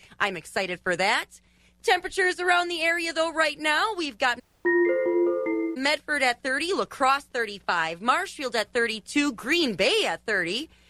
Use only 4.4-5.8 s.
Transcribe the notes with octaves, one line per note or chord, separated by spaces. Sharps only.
F4 A#6
A4 C5 C7
F4
A4 C5
E4 C7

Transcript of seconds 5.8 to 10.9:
Medford at 30, Lacrosse 35, Marshfield at 32, Green Bay at 30,